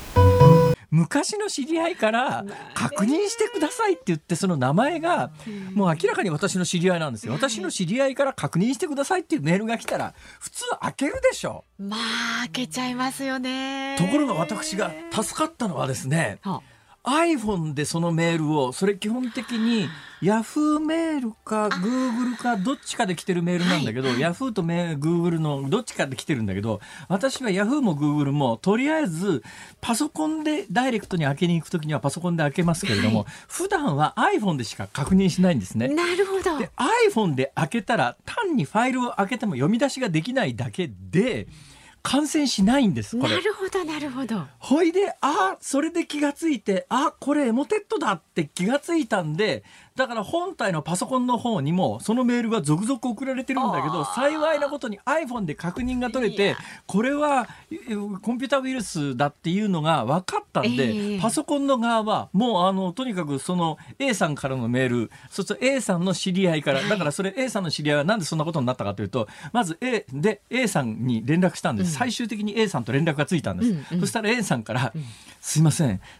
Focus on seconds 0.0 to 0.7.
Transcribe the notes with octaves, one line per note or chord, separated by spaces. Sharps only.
F#2 B4
C#3 E3 B4